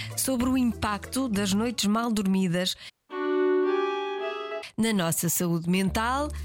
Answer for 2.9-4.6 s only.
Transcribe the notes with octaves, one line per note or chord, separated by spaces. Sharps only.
D4 F#4
G4 G#5
G#4 E5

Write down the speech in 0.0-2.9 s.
sobre o impacto das noites mal dormidas